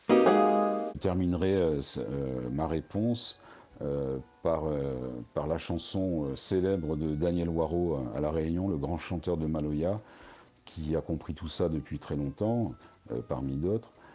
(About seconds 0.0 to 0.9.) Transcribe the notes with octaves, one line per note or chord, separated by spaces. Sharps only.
A#3 C4 D#4 F#4 G4 B4
G#3 G#4 F5 F#5